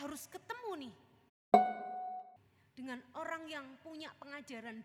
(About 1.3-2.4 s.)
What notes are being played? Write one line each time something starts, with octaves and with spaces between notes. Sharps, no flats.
F#5